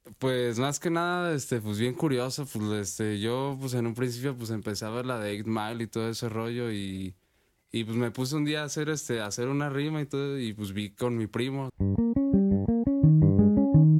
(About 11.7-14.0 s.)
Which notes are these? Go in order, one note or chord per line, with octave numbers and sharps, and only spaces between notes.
G2
A#3
C#4
G3
G2
A#3
C#4
D#3
G2
G#3
C#4
D#3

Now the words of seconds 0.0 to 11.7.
Pues más que nada, este, pues bien curioso, pues este, yo pues en un principio pues empecé a ver la de Eight Mile y todo ese rollo y, Y pues me puse un día a hacer este, a hacer una rima y todo, y pues vi con mi primo.